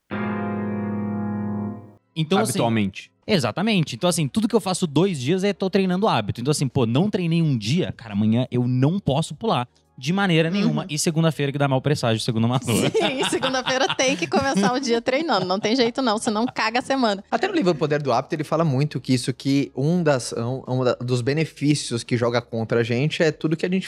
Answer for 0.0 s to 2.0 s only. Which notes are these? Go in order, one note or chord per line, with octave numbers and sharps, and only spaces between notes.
G#2 B2 F3 F#3 G#3 A#3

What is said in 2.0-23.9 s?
Então, assim, habitualmente. Exatamente. Então, assim, tudo que eu faço dois dias é tô treinando hábito. Então, assim, pô, não treinei um dia, cara, amanhã eu não posso pular. De maneira nenhuma. E segunda-feira que dá mau presságio, segundo a Manu. Sim, segunda-feira tem que começar o dia treinando. Não tem jeito não, senão caga a semana. Até no livro O Poder do Hábito, ele fala muito que isso que um, das, um, um da- dos benefícios que joga contra a gente é tudo que a gente